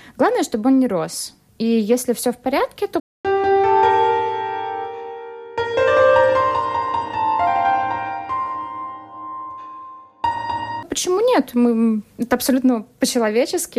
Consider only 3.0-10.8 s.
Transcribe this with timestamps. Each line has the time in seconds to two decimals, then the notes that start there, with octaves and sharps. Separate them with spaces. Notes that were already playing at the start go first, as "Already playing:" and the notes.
3.25 G4
3.44 G4
3.64 A4
3.83 A#4
5.58 A#4
5.77 C5
5.87 D5
5.97 C5
6.16 A#5
6.35 C6
6.55 A#5
6.74 A#5
6.94 A#5
7.13 A5
7.39 F5
7.47 G5
7.56 F5
7.65 G5
7.91 A#5
8.29 C6
10.24 A#5
10.49 A#5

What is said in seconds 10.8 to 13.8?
почему нет? Мы, это абсолютно по-человечески.